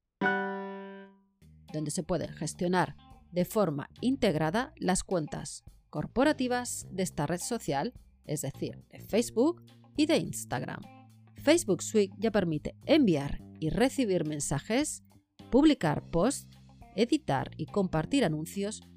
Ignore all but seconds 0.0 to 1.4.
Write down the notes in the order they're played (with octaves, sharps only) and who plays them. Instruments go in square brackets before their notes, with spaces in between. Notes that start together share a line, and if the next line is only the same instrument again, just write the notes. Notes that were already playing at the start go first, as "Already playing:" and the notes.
[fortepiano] G3 F#5 F#6